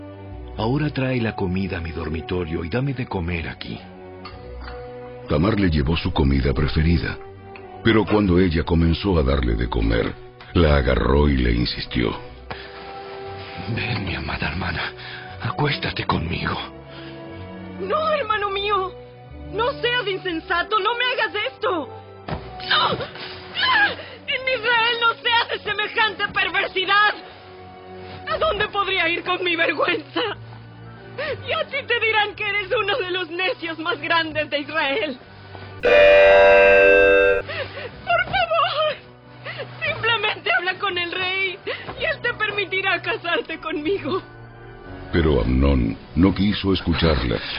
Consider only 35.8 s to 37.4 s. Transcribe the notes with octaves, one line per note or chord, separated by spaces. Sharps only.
B4 D5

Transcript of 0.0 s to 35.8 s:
Ahora trae la comida a mi dormitorio y dame de comer aquí. Tamar le llevó su comida preferida, pero cuando ella comenzó a darle de comer, la agarró y le insistió. Ven, mi amada hermana, acuéstate conmigo. No, hermano mío. No seas insensato, no me hagas esto. ¡No! ¡Ah! En Israel no se hace semejante perversidad. ¿A dónde podría ir con mi vergüenza? Y así te dirán que eres uno de los necios más grandes de Israel.